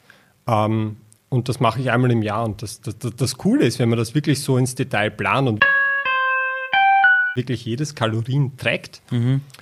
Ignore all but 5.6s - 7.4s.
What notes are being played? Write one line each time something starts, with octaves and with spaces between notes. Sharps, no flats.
C#5
C5
G5
F#6